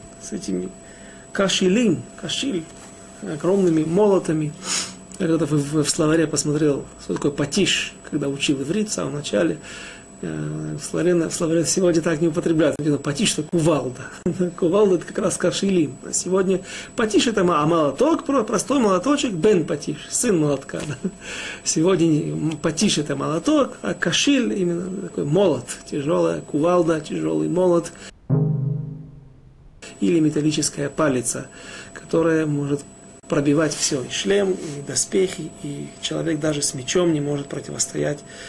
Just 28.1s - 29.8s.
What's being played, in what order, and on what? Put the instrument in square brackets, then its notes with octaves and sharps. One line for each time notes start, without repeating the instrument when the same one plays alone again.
[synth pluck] C3 D#3 G#3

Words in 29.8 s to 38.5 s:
или металлическая палица, которая может пробивать все, и шлем, и доспехи, и человек даже с мечом не может противостоять